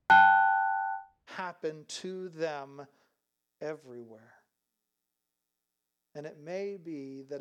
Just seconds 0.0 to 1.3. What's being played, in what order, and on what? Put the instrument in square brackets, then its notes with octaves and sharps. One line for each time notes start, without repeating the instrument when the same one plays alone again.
[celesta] G5 A5 F#6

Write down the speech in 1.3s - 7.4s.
happen to them everywhere. And it may be that